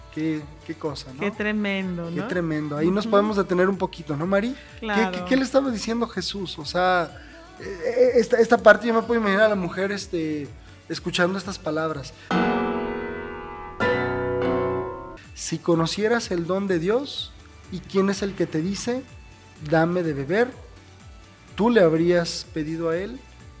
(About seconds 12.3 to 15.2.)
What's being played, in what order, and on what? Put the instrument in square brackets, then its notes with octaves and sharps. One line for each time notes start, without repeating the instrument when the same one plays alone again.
[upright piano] E2 E4 [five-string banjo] F#3 A#3
[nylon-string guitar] F#2 B2 B3 [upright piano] F6 A6 B6
[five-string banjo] F#3 C4 E4